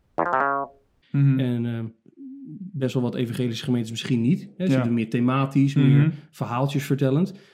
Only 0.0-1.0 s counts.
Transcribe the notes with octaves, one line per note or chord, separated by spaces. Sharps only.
E2
F3
C3
C#3